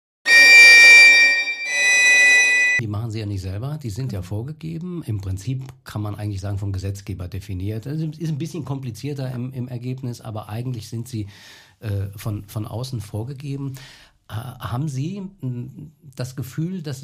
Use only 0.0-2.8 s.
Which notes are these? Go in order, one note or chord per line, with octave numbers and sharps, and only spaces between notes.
A#6 D7
B6 D#7